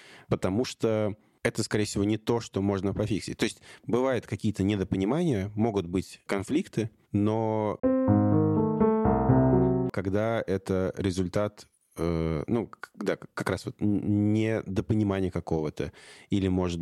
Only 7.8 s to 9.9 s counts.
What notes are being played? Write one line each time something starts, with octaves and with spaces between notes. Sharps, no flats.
C4
G#2
D#3
A3
A3
C2
C3
F#3